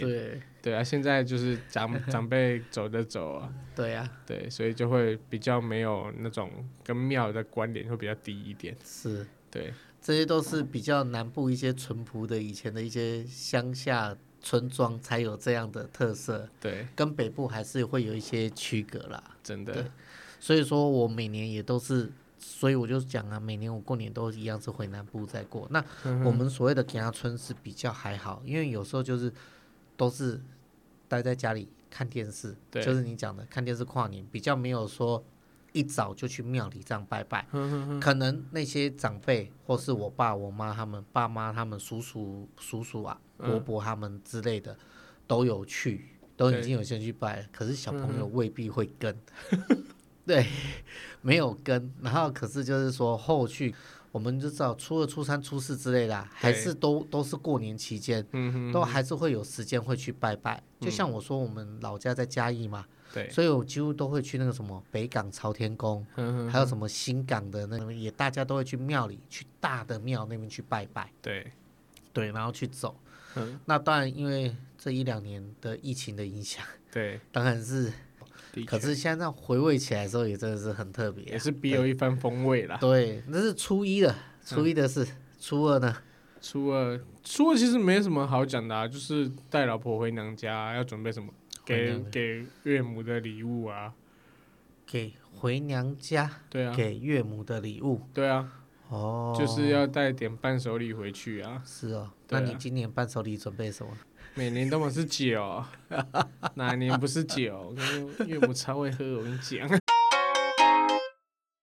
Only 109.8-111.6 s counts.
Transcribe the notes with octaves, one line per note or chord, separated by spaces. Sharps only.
A#4
C#4 F#4 C5
C5
C4 D#4 G#4 C#5
C5